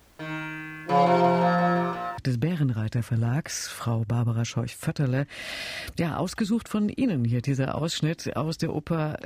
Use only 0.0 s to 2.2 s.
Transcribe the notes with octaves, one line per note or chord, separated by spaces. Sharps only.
D#3
C#3 F3
C3
C3
A#2
A#2
C3
A#2